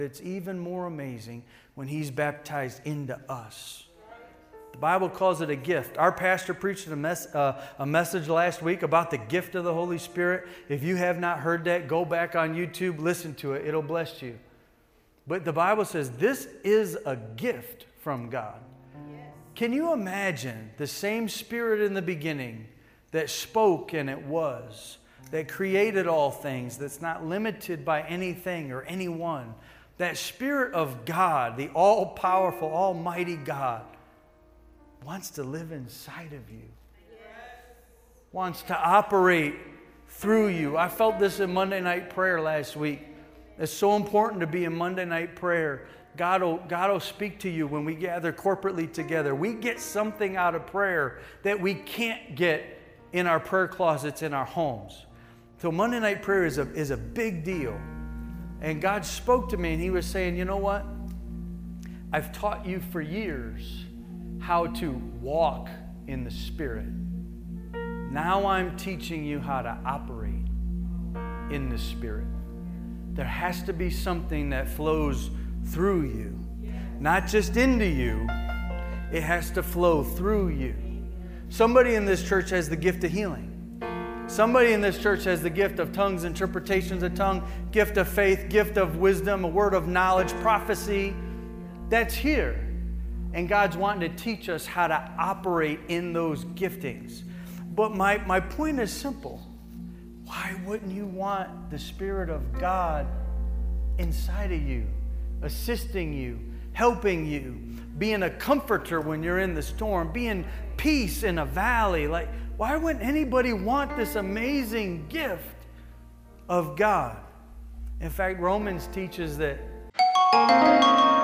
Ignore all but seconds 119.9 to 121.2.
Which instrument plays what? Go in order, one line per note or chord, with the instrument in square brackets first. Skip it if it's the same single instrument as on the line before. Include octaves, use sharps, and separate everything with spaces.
[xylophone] F#5
C#6
[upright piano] A#3 [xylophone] G#5
[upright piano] C4 [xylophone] F5
[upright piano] D#4
[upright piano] C#4 [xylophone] F5
[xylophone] C#6
C#6